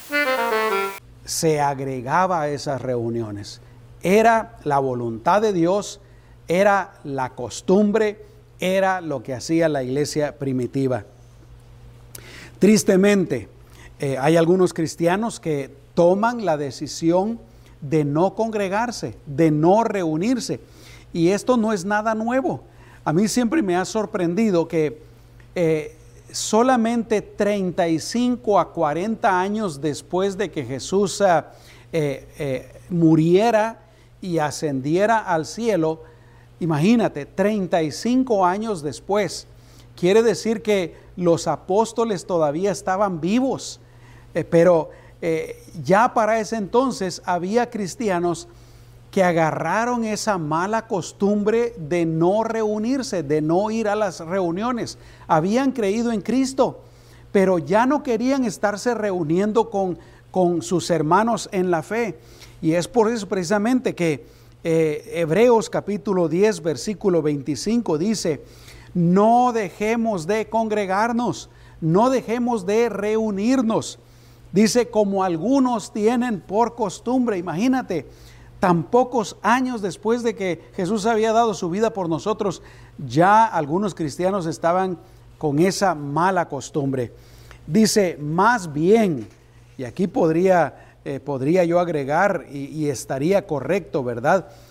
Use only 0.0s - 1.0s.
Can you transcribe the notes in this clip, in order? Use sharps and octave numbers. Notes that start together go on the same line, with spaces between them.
D4
C4
A#3
A3
G3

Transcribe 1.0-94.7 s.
se agregaba a esas reuniones. Era la voluntad de Dios, era la costumbre, era lo que hacía la iglesia primitiva. Tristemente, eh, hay algunos cristianos que toman la decisión de no congregarse, de no reunirse. Y esto no es nada nuevo. A mí siempre me ha sorprendido que eh, solamente 35 a 40 años después de que Jesús eh, muriera y ascendiera al cielo, imagínate, 35 años después, quiere decir que los apóstoles todavía estaban vivos. Eh, pero eh, ya para ese entonces había cristianos que agarraron esa mala costumbre de no reunirse, de no ir a las reuniones. Habían creído en Cristo, pero ya no querían estarse reuniendo con, con sus hermanos en la fe. Y es por eso precisamente que eh, Hebreos capítulo 10, versículo 25 dice, no dejemos de congregarnos, no dejemos de reunirnos. Dice, como algunos tienen por costumbre, imagínate, tan pocos años después de que Jesús había dado su vida por nosotros, ya algunos cristianos estaban con esa mala costumbre. Dice, más bien, y aquí podría, eh, podría yo agregar y, y estaría correcto, ¿verdad?